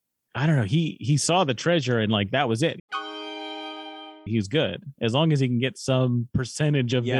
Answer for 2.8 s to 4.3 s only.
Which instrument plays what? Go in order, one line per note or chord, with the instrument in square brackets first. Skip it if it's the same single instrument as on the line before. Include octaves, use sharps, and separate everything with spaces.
[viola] D#4 G#4 [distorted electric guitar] G5 [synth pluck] C#6 D#6 F#6 [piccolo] G7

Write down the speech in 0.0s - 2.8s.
i don't know. He he saw the treasure and like that was it.